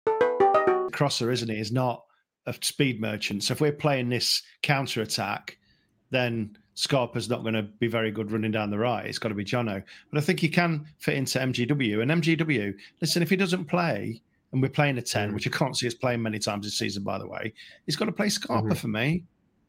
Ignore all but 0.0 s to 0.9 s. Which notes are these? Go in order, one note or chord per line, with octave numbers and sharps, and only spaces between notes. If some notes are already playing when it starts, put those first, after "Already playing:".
A4
B4
G4
D#5
F#4